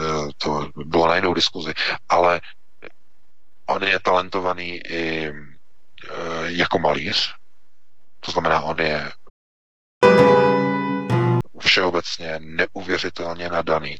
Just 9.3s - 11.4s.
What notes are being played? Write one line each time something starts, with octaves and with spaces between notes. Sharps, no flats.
F#3 G#3 G4 B4
C#3 G3
B2 F3